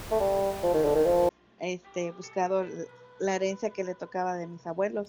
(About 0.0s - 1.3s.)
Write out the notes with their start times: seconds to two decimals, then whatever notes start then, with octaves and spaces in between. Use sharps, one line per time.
0.11 A3
0.20 G3
0.63 F3
0.74 D#3
0.85 D3
0.95 D#3
1.05 F3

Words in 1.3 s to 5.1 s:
este buscado la herencia que le tocaba de mis abuelos.